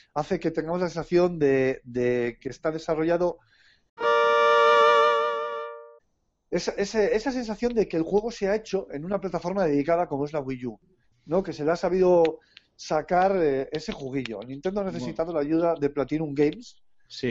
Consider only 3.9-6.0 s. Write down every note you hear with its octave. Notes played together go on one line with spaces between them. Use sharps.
A#4 D5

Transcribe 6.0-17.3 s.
esa, ese- esa sensación de que el juego se ha hecho en una plataforma dedicada como es la Wii U, ¿no? Que se le ha sabido sacar eh, ese juguillo. Nintendo ha necesitado la ayuda de Platinum Games Sí.